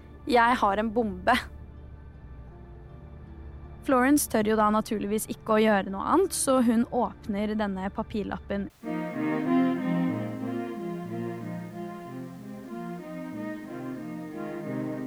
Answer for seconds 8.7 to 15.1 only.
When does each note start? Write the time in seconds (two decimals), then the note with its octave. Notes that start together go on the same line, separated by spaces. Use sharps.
8.83 F3 A#3 D#4
9.14 C3 D#3 A#3 D#4
9.47 F3 C4 F4
9.79 F3 G#3 C4 D#4
10.11 A#2 G#3 C4
10.43 A#2 A#3 F4
10.76 F3 G#3 F4
11.08 A#2 F3 A#3 F4
11.40 F3 G#3 D#4
11.73 F3 G#3 F4
12.05 C3 F3 C4
12.37 C3 G#3 C4
12.69 F3 A#3 F4
13.01 F3 C4 D#4
13.34 A#2 G#3 D#4
13.66 C3 D#3 C4 F4
13.98 F3 A#3 D#4
14.30 D#3 G#3 F4
14.63 C3 D#3 G#3 D#4